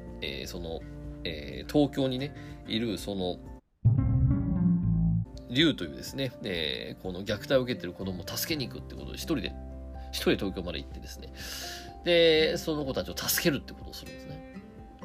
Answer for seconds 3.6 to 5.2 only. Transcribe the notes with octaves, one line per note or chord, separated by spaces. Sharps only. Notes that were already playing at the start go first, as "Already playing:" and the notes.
A2 C3
D#1 C2 C4
A1 G3 C4 C#4
F3
A1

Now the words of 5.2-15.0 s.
竜というですね、えー、この虐待を受けてる子供を助けに行くってことで、一人で、一人東京まで行ってですね、で、その子たちを助けるってことをするんですね。